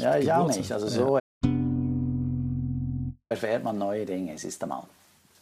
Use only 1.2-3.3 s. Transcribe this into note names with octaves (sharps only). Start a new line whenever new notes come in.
F1 C3 B3 D4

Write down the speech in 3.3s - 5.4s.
erfährt man neue Dinge, siehst du mal.